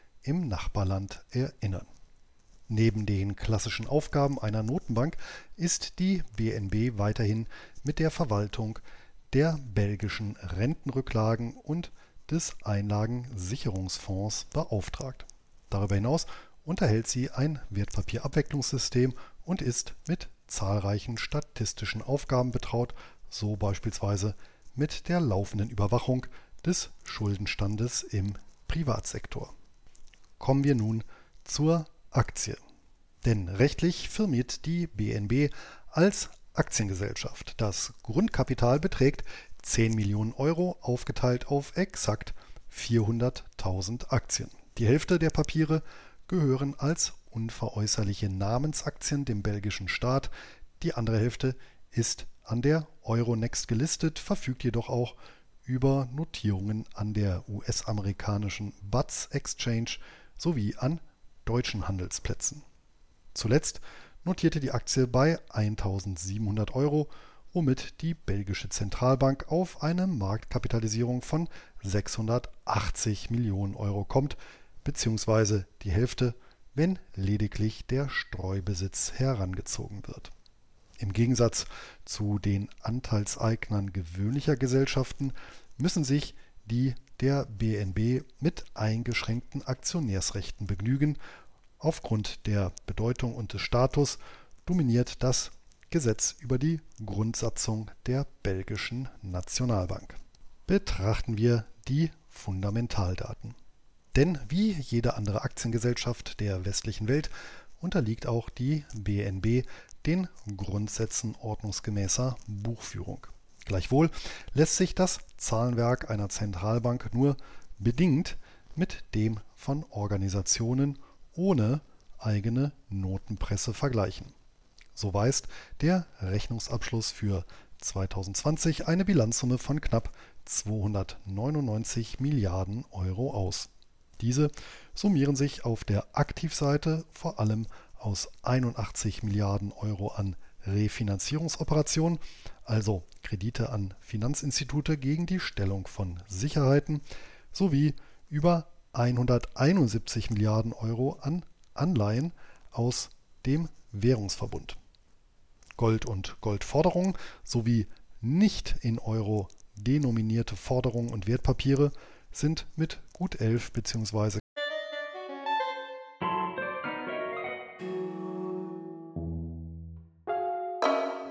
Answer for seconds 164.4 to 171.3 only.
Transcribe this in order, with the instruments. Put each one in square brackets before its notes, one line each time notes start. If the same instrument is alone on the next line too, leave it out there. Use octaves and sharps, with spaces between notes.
[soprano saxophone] D5
D#5
D5
F#4
C#4
A5
C5
[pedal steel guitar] F#3 E4 A4 A5 C6
C5 D5
B3 D#4 F6
F#4 A#4 C#5 D#5 E5
F5 D#6
B4 D#5 F#5
[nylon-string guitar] E3 A3 [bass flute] F#3 [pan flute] F#4
[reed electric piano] E2
F#4 G#4 F5
[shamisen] C#4 D#5 E5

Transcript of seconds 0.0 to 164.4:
im Nachbarland erinnern Neben den klassischen Aufgaben einer Notenbank ist die BNB weiterhin mit der Verwaltung der belgischen Rentenrücklagen und des Einlagensicherungsfonds beauftragt. Darüber hinaus unterhält sie ein Wertpapierabwicklungssystem und ist mit zahlreichen statistischen Aufgaben betraut, so beispielsweise mit der laufenden Überwachung des Schuldenstandes im Privatsektor. Kommen wir nun zur Aktie. Denn rechtlich firmiert die BNB als Aktiengesellschaft. Das Grundkapital beträgt 10 Millionen Euro, aufgeteilt auf exakt 400.000 Aktien. Die Hälfte der Papiere gehören als unveräußerliche Namensaktien dem belgischen Staat. Die andere Hälfte ist an der Euronext gelistet, verfügt jedoch auch über Notierungen an der US-amerikanischen BATS Exchange sowie an deutschen Handelsplätzen. Zuletzt notierte die Aktie bei 1700 Euro, womit die belgische Zentralbank auf eine Marktkapitalisierung von 680 Millionen Euro kommt, beziehungsweise die Hälfte, wenn lediglich der Streubesitz herangezogen wird. Im Gegensatz zu den Anteilseignern gewöhnlicher Gesellschaften müssen sich die der BNB mit eingeschränkten Aktionärsrechten begnügen. Aufgrund der Bedeutung und des Status dominiert das Gesetz über die Grundsatzung der belgischen Nationalbank. Betrachten wir die Fundamentaldaten. Denn wie jede andere Aktiengesellschaft der westlichen Welt unterliegt auch die BNB den Grundsätzen ordnungsgemäßer Buchführung. Gleichwohl lässt sich das Zahlenwerk einer Zentralbank nur bedingt mit dem von Organisationen ohne eigene Notenpresse vergleichen. So weist der Rechnungsabschluss für 2020 eine Bilanzsumme von knapp 299 Milliarden Euro aus. Diese summieren sich auf der Aktivseite vor allem aus 81 Milliarden Euro an Refinanzierungsoperationen, also Kredite an Finanzinstitute gegen die Stellung von Sicherheiten, sowie über 171 Milliarden Euro an Anleihen aus dem Währungsverbund. Gold und Goldforderungen sowie nicht in Euro denominierte Forderungen und Wertpapiere sind mit gut 11 bzw.